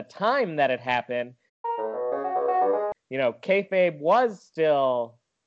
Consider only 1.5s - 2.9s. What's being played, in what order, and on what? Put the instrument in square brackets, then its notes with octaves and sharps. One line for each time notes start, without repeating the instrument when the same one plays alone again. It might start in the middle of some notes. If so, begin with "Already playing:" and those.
[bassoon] A#4
A2
B2
C#3
F#4
C#2
F#4
G2
G#3